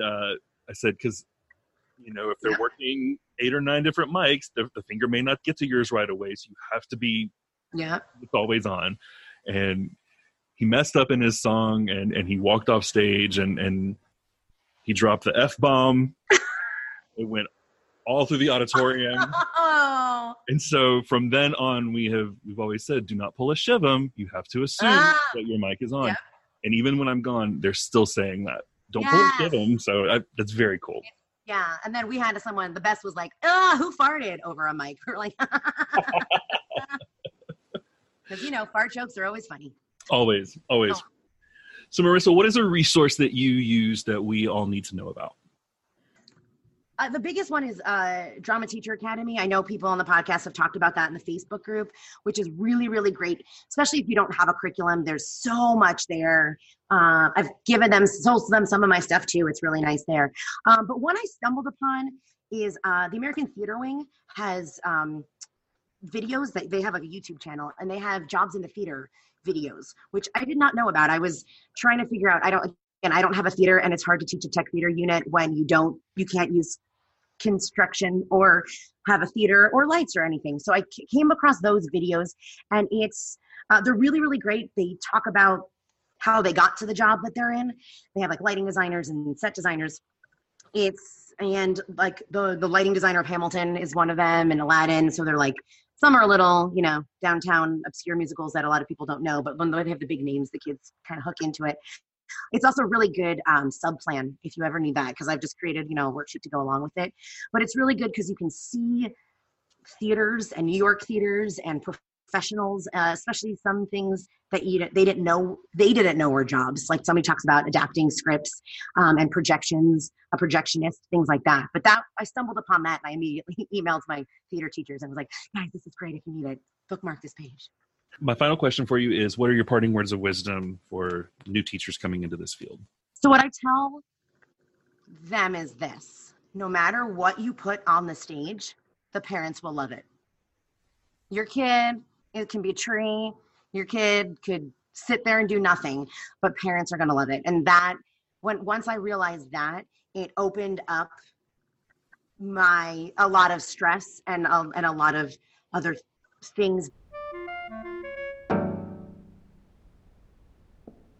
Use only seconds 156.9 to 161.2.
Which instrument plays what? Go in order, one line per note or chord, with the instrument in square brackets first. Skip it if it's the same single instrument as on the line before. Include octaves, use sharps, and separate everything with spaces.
[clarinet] D5
F4
F5
A3
F4
C#5
C#5
[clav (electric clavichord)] E2 G2 F#3 G3 A3 A#4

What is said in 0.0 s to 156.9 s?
uh, I said, because you know, if they're yeah. working eight or nine different mics, the, the, finger may not get to yours right away. So you have to be, yeah, it's always on. And he messed up in his song, and and he walked off stage, and and he dropped the f bomb. it went all through the auditorium. Oh. And so from then on, we have we've always said, do not pull a shivam. You have to assume ah. that your mic is on. Yep. And even when I'm gone, they're still saying that. Don't yes. pull a shivam. So I, that's very cool. Yeah, and then we had someone. The best was like, "Uh, who farted over a mic?" We're like, Because, you know, fart jokes are always funny. Always, always. Oh. So, Marisa, what is a resource that you use that we all need to know about? Uh, the biggest one is uh, Drama Teacher Academy. I know people on the podcast have talked about that in the Facebook group, which is really, really great, especially if you don't have a curriculum. There's so much there. Uh, I've given them, sold them some of my stuff too. It's really nice there. Um, but one I stumbled upon is uh, the American Theater Wing has um, videos that they have a YouTube channel and they have jobs in the theater videos, which I did not know about. I was trying to figure out, I don't, and I don't have a theater and it's hard to teach a tech theater unit when you don't you can't use construction or have a theater or lights or anything. So I came across those videos and it's uh, they're really really great. They talk about how they got to the job that they're in. They have like lighting designers and set designers. It's and like the the lighting designer of Hamilton is one of them and Aladdin. So they're like some are a little, you know, downtown obscure musicals that a lot of people don't know, but when they have the big names, the kids kind of hook into it. It's also a really good um, sub plan if you ever need that because I've just created you know a worksheet to go along with it. But it's really good because you can see theaters and New York theaters and professionals, uh, especially some things that you they didn't know they didn't know were jobs. Like somebody talks about adapting scripts um, and projections, a projectionist, things like that. But that I stumbled upon that and I immediately emailed my theater teachers and was like, guys, this is great if you need it. Bookmark this page. My final question for you is what are your parting words of wisdom for new teachers coming into this field? So, what I tell them is this no matter what you put on the stage, the parents will love it. Your kid, it can be a tree, your kid could sit there and do nothing, but parents are going to love it. And that, when once I realized that, it opened up my a lot of stress and um, and a lot of other things